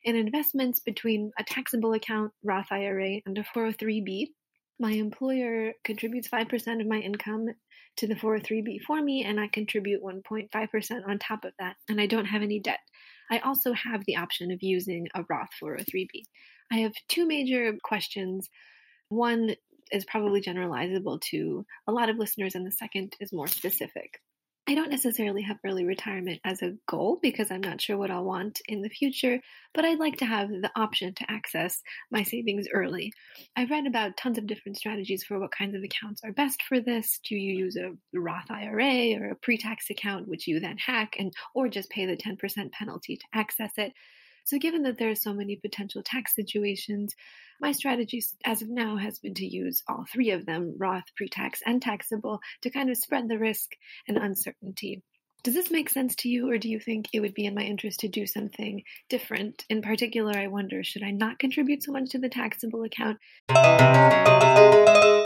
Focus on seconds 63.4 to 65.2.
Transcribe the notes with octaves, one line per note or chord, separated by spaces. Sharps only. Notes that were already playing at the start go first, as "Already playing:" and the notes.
C3
E5
E3 D#5
C3
C#4
F#3
C3 D#5
C3 E5
G#3 D#5
G#3
G#3 E5
D#5
G#3 E5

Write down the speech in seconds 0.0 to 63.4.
in investments between a taxable account, Roth IRA, and a 403b. My employer contributes 5% of my income to the 403b for me, and I contribute 1.5% on top of that, and I don't have any debt. I also have the option of using a Roth 403b. I have two major questions. One is probably generalizable to a lot of listeners, and the second is more specific. I don't necessarily have early retirement as a goal because I'm not sure what I'll want in the future, but I'd like to have the option to access my savings early. I've read about tons of different strategies for what kinds of accounts are best for this. Do you use a Roth IRA or a pre-tax account, which you then hack and, or just pay the 10% penalty to access it? So given that there are so many potential tax situations, my strategy as of now has been to use all three of them, Roth, pre-tax, and taxable, to kind of spread the risk and uncertainty. Does this make sense to you, or do you think it would be in my interest to do something different? In particular, I wonder should I not contribute so much to the taxable account